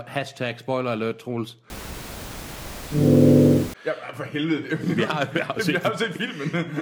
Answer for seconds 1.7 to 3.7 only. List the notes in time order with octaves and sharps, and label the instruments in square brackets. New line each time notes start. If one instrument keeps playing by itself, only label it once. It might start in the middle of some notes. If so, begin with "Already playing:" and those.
[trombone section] G#2 D3 F3 B3